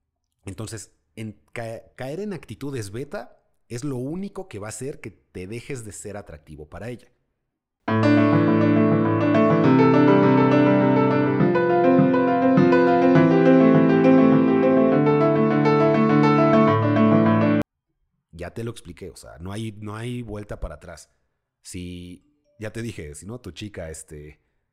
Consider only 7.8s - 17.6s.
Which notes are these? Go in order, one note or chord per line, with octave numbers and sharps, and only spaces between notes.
A2
D4
A3
E3
A2
D4
A3
E3
A2
D4
A3
E3
C3
A4
D4
G3
C3
A4
D4
G3
C3
A4
D4
G3
F3
B4
F4
C4
F3
B4
F4
C4
F3
B4
F4
C4
E3
G4
C4
A3
E3
G4
C4
A3
E3
G4
C4
A3
D3
A4
E4
A3
D3
A4
E4
A3
D3
A4
E4
A3
A2
D4
A3
E3
A2
D4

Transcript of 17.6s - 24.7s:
Ya te lo expliqué, o sea, no hay, no hay vuelta para atrás. Si, ya te dije, si no, tu chica, este,